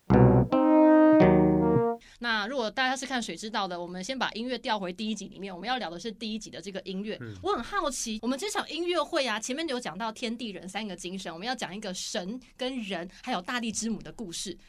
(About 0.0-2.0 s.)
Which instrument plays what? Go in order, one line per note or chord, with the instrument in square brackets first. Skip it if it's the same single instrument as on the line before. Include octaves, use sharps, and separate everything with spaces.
[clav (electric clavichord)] C2 B2 [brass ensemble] F2 F#3
[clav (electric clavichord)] C4 [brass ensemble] D#4
[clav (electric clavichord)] D#2 D#3 F#3
[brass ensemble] A#3